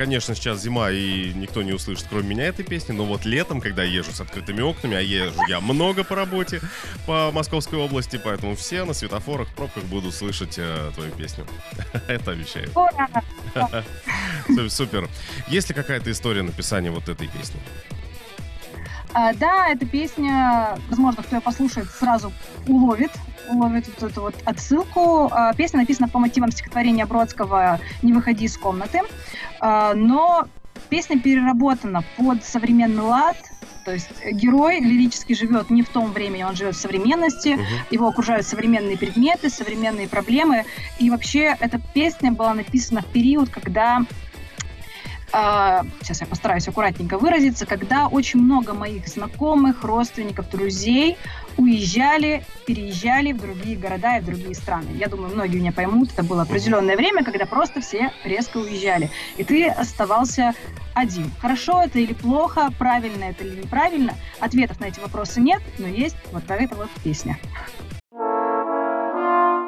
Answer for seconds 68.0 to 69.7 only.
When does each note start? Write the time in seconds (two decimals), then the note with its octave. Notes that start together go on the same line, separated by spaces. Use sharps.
68.15 A#3 C#4 E4 A4
68.63 A#3 C#4 E4
69.11 B3 D4 F4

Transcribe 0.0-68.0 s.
конечно, сейчас зима, и никто не услышит, кроме меня, этой песни. Но вот летом, когда я езжу с открытыми окнами, а езжу я много по работе по Московской области, поэтому все на светофорах, пробках будут слышать э, твою песню. Это обещаю. Супер. Есть ли какая-то история написания вот этой песни? А, да, эта песня, возможно, кто ее послушает, сразу уловит, уловит вот эту вот отсылку. А, песня написана по мотивам стихотворения Бродского «Не выходи из комнаты», А, но песня переработана под современный лад, то есть герой лирически живет не в том времени, он живет в современности, Мгм. его окружают современные предметы, современные проблемы. И вообще эта песня была написана в период, когда сейчас я постараюсь аккуратненько выразиться, когда очень много моих знакомых, родственников, друзей уезжали, переезжали в другие города и в другие страны. Я думаю, многие меня поймут, это было определенное время, когда просто все резко уезжали, и ты оставался один. Хорошо это или плохо, правильно это или неправильно, ответов на эти вопросы нет, но есть вот эта вот песня.